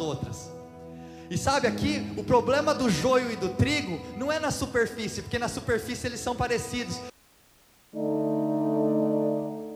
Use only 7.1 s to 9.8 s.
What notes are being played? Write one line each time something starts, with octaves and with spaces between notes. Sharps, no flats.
D3 A3 D4 D#4 D5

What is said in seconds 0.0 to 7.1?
outras. E sabe aqui, o problema do joio e do trigo não é na superfície, porque na superfície eles são parecidos.